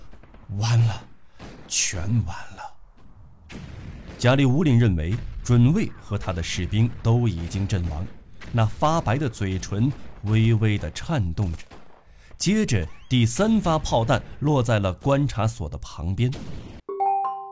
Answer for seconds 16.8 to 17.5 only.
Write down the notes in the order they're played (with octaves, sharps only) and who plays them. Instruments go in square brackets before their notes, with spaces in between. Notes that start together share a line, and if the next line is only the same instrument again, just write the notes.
[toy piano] G4
G5
A5
C6